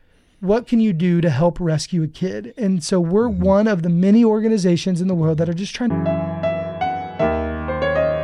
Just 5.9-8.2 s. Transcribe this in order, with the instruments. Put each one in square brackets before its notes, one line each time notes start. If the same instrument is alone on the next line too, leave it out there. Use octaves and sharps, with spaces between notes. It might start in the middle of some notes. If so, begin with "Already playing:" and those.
Already playing: [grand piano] F#2 C#3 E3
E5
E5
F#5
D#2 D#3 E5
C5
C#5
D#5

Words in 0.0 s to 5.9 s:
What can you do to help rescue a kid? And so we're one of the many organizations in the world that are just trying